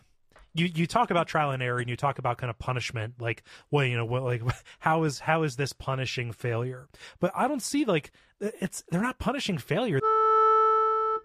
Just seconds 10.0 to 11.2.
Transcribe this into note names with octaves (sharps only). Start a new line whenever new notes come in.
A4